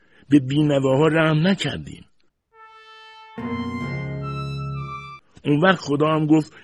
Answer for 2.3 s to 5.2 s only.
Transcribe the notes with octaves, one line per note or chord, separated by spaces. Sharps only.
A4
F#2 B2 A#3 C6
C#2 F3 G#3
E6
D6